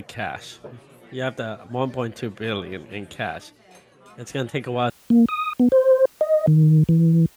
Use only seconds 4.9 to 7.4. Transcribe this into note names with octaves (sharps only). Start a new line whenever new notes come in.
A#3
D#6
B3
C5
D#5
D#3
E3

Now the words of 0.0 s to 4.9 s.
cash. You have the 1.2 billion in cash. It's gonna take a while